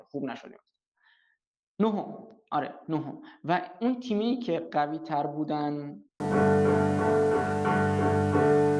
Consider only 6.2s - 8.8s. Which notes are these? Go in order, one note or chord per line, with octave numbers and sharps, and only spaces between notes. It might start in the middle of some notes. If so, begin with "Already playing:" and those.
Already playing: G1 G2 D3 A3
G1 G2 D3 A3
G1 G2 D3 A3
G1 G2 D3 A3
G2 D3 A3
G2 D3 A3
G2 D3 A3
G2 D3 A3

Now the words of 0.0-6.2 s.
خوب نشدیم. نهم. آره نهم. و اون تیمی که قوی تر بودن